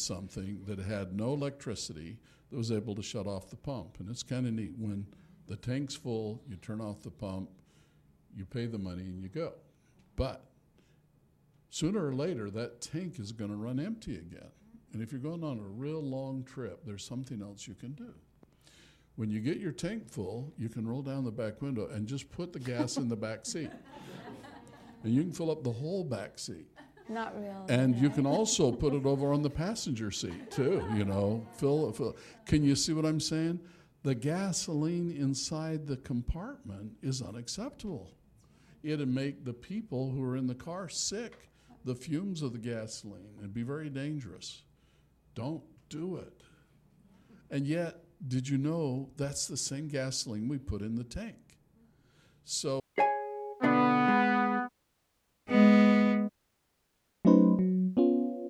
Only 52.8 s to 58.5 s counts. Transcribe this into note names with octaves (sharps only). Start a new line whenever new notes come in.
G#4 C#5 G#5
B2 D3 B3 D4
G#3
G#3 B3
F#3 A3 C#4 D#4 B4 C5
F#3
B3 C#4 F4